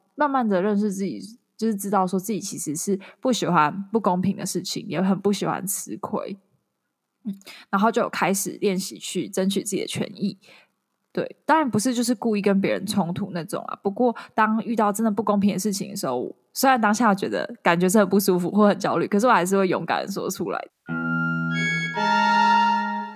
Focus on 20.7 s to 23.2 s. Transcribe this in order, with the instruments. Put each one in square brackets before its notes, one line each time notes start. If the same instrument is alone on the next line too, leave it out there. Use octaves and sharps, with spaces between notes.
[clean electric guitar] E2 [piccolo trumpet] F6
[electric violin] G#6 C#7
[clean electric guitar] G#3 [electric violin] A5 F6 [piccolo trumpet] A#5